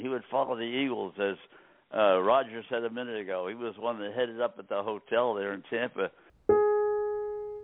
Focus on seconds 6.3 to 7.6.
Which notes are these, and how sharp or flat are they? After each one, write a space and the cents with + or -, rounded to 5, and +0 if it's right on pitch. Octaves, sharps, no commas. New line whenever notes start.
G#4 +10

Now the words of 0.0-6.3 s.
he would follow the Eagles as uh, Roger said a minute ago, he was one that headed up at the hotel there in Tampa,